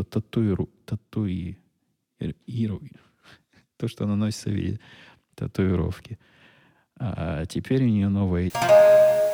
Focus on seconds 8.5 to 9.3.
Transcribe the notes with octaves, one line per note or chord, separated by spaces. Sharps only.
A#3
F3
G#3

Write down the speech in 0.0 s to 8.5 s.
татуиру, татуи, иру, то, что наносится в виде татуировки– а теперь у нее новая